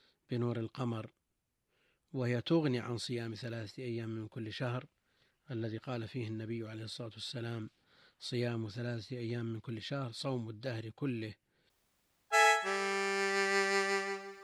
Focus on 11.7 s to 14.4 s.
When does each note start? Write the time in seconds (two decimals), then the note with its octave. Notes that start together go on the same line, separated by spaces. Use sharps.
12.33 A4 E5 G#5
12.65 G3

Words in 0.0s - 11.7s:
بنور القمر وهي تغني عن صيام ثلاثة أيام من كل شهر الذي قال فيه النبي عليه الصلاة والسلام صيام ثلاثة أيام من كل شهر صوم الدهر كله